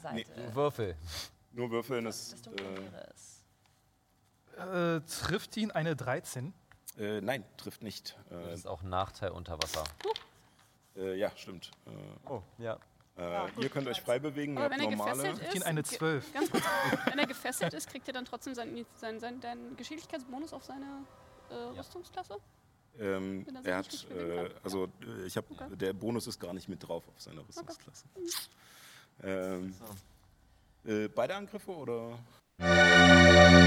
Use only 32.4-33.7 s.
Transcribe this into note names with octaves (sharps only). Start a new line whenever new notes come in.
F2 D5 F#5 F#6 A#6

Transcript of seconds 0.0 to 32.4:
Seite Würfel. nur würfeln ist. dunklen Äh. Äh, trifft ihn eine 13. äh, nein, trifft nicht. Das Äh, ist auch ein Nachteil unter Wasser. äh, ja, stimmt. Äh, Oh, ja. äh, ihr könnt euch frei bewegen, ihr habt wenn er normale. gefesselt Trifft ihn ist, eine ge- 12. Ganz kurz, wenn er gefesselt ist, kriegt er dann trotzdem seinen, seinen, seinen, seinen Geschicklichkeitsbonus auf seine äh, Rüstungsklasse? Ähm, er hat, äh, also äh, ich habe, Okay. der Bonus ist gar nicht mit drauf auf seiner Rüstungsklasse. Ähm, äh, beide Angriffe oder?